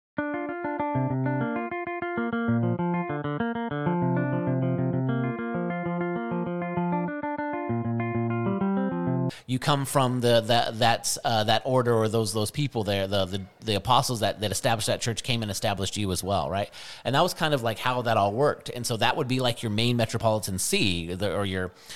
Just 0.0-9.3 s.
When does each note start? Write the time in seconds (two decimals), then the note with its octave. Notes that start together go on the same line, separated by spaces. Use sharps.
0.18 D4
0.34 F4
0.49 F4
0.64 D4
0.80 D4
0.95 C3
1.10 C3
1.26 D4
1.41 A#3
1.56 F4
1.71 F4
1.87 F4
2.02 F4
2.17 A#3
2.33 A#3
2.48 A#2
2.63 F3
2.79 F3
2.94 F4
3.09 D3
3.24 D3
3.40 A#3
3.55 A#3
3.71 D3
3.86 F3
4.02 C3
4.17 D4
4.33 F3
4.47 C3
4.62 F3
4.78 C3
4.93 C3
5.09 A#3
5.24 F4
5.39 A#3
5.54 F3
5.70 F4
5.86 F3
6.01 F4
6.16 A#3
6.31 F3
6.46 F3
6.62 F4
6.77 F3
6.92 D4
7.08 D4
7.23 D4
7.38 D4
7.53 F4
7.69 A#2
7.85 A#2
8.00 F4
8.15 A#2
8.30 F4
8.46 G3
8.61 G3
8.77 C4
8.91 F3
9.07 C3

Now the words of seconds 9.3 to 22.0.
you come from the that that's uh, that order or those those people there. The, the the apostles that that established that church came and established you as well right? And that was kind of like how that all worked. And so that would be like your main metropolitan see or your